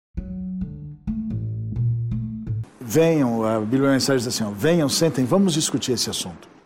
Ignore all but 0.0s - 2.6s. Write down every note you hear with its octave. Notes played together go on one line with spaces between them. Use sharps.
F#3
D3
A3
A1
A#2
A3
A2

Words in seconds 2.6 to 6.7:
venham, a Bíblia mensagem diz assim, ó, venham, sentem, vamos discutir esse assunto.